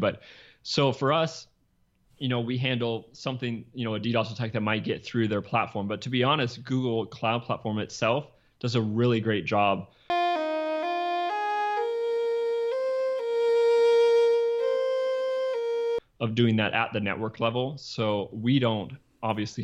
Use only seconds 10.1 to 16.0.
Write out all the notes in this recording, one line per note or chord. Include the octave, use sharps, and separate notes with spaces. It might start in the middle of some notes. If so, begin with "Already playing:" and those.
Already playing: F4
D#4
F4
G#4
A#4
C5
A#4
C5
A#4